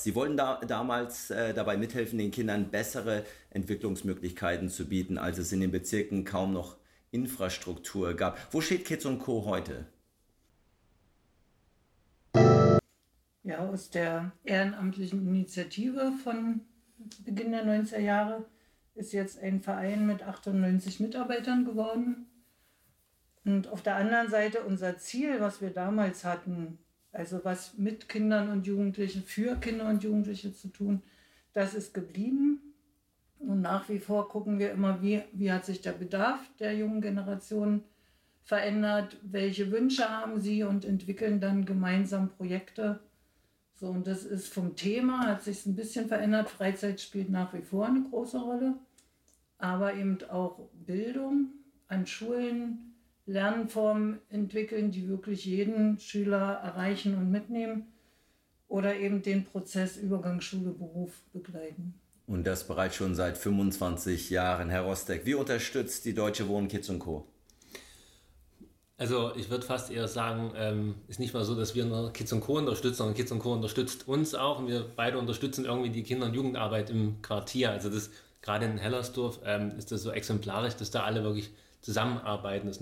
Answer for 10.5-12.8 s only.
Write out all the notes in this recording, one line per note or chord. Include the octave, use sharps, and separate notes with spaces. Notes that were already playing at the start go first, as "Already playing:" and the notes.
D2 G2 B2 F3 E5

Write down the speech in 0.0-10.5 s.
Sie wollten da, damals äh, dabei mithelfen, den Kindern bessere Entwicklungsmöglichkeiten zu bieten, als es in den Bezirken kaum noch Infrastruktur gab. Wo steht Kids und Co. heute?